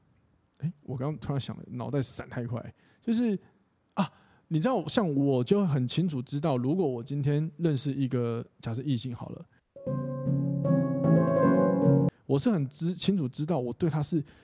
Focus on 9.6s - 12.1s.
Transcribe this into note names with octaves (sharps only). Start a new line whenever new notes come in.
C#5
C#3 E3 G3 B3 C5
C#3 F3 A#3 C#4
E3 G3 C4 C#5
E3 A3 C#4 C#5
C5
C#5
C5
F#3 A#3 C#4 B4
C#3 F3 A#3 C#4 A#4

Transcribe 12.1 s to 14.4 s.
我是很知清楚知道我对他是